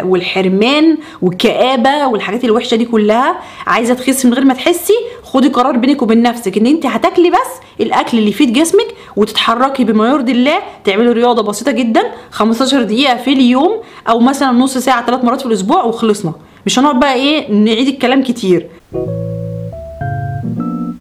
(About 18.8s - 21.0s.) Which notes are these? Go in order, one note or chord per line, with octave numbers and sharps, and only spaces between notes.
A#1 D3 E4 F#4 B4 D#5
A1 A2 E3 B4 C#5
G#1 D2 E5
C2 F#2 A2 C#3 F5 G6
A#2 E3 G3 A#3
F3 A#3 B3 D4 E6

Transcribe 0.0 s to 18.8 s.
والحرمان والكآبة والحاجات الوحشة دي كلها. عايزة تخسي من غير ما تحسي خدي قرار بينك وبين نفسك إن أنت هتاكلي بس الأكل اللي يفيد جسمك وتتحركي بما يرضي الله تعملي رياضة بسيطة جدا 15 دقيقة في اليوم أو مثلا نص ساعة ثلاث مرات في الأسبوع وخلصنا. مش هنقعد بقى إيه نعيد الكلام كتير.